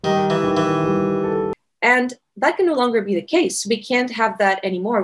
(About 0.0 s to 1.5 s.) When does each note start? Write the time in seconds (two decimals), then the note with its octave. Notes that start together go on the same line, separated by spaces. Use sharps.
0.03 D#3 G3
0.30 E3
0.44 D#3
0.57 E3
0.84 G3
1.24 A4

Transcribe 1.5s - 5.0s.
And that can no longer be the case. We can't have that anymore.